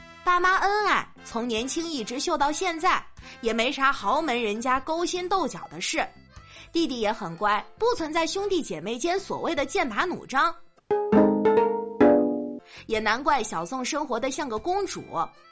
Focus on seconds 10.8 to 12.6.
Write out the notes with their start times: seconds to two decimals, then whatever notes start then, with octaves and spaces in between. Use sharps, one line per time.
10.91 G#4
11.12 G#3 C4 D#4 A4
11.45 A4
11.57 A#4
12.01 B3 D4 F4 G#4